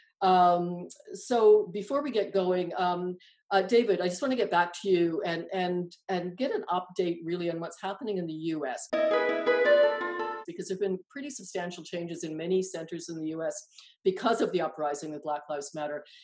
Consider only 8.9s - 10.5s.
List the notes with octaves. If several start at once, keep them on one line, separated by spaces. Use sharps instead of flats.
E4 D#5
G#4 B4
E4
G#4 B4
F4 D5
A4
F4
A4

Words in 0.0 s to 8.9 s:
Um, so before we get going, um, uh, David, I just want to get back to you and and and get an update really on what's happening in the U.S.